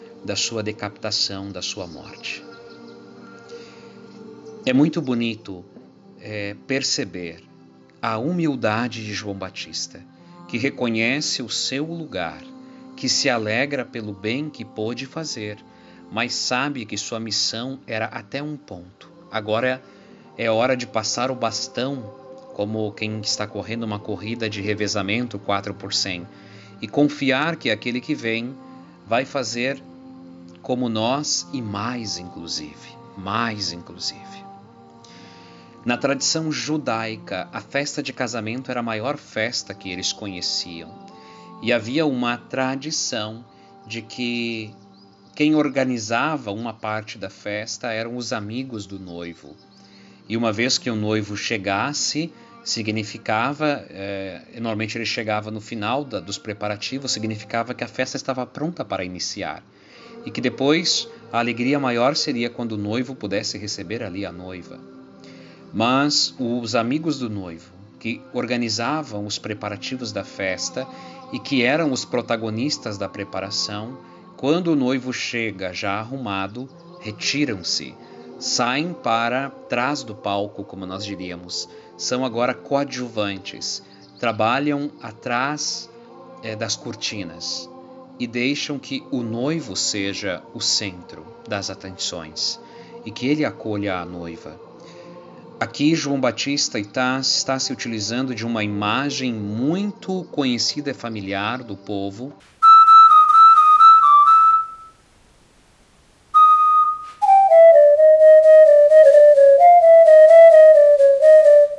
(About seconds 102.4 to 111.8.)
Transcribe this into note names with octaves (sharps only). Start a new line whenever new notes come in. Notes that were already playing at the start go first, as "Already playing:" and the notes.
E6
E6
D#6
D#6
E6
D#6
E6
D6
E6
D#6
G#5
G5
E5
D5
D#5
D#5
D#5
D5
D#5
C#5
D5
C#5
F5
E5
D#5
E5
D#5
D5
C#5
D#5
D5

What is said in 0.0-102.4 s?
da sua decapitação, da sua morte. É muito bonito é, perceber a humildade de João Batista, que reconhece o seu lugar, que se alegra pelo bem que pôde fazer, mas sabe que sua missão era até um ponto. Agora é hora de passar o bastão, como quem está correndo uma corrida de revezamento 4 por 100, e confiar que aquele que vem vai fazer como nós e mais inclusive, mais inclusive. Na tradição judaica, a festa de casamento era a maior festa que eles conheciam. E havia uma tradição de que quem organizava uma parte da festa eram os amigos do noivo. E uma vez que o noivo chegasse, significava, é, normalmente ele chegava no final da, dos preparativos, significava que a festa estava pronta para iniciar. E que depois a alegria maior seria quando o noivo pudesse receber ali a noiva. Mas os amigos do noivo, que organizavam os preparativos da festa e que eram os protagonistas da preparação, quando o noivo chega já arrumado, retiram-se, saem para trás do palco, como nós diríamos, são agora coadjuvantes, trabalham atrás é, das cortinas e deixam que o noivo seja o centro das atenções e que ele acolha a noiva. Aqui João Batista está, se utilizando de uma imagem muito conhecida e familiar do povo